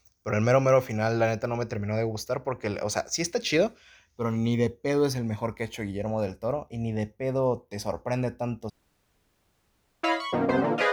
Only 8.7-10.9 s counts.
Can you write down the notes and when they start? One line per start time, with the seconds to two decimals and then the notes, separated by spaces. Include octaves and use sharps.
10.03 E4 C#5 D#5 F5 B5
10.16 B5 C#6
10.32 F#2 B2 D#3 A#3
10.48 C#2 F#2 C3 B3 C5
10.61 A#2 D3 E3 A#3
10.78 G#4 B4 C5 D5 D#5 F5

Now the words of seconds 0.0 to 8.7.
pero el mero mero final, la neta, no me terminó de gustar porque, o sea, sí está chido, pero ni de pedo es el mejor que ha hecho Guillermo del Toro y ni de pedo te sorprende tanto.